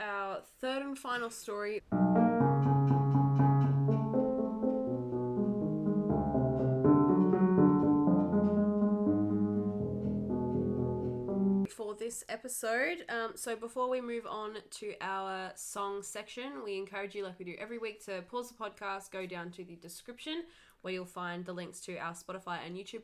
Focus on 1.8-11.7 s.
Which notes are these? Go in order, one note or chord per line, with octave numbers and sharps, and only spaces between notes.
B1
A#3
C#3
C#3
C#3
C#3
C#3
C#3
A3
C4
A3
C4
B2
B2
G#3
D#3
G#3
D2
C3
C3
D3
F#3
F#3
D3
D3
F2
G#3
G#3
G#3
G#2
G#3
G#3
E1
E1
B2
E1
B2
B2
G3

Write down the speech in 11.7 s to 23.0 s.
for this episode. Um, so before we move on to our song section, we encourage you, like we do every week, to pause the podcast, go down to the description where you'll find the links to our Spotify and YouTube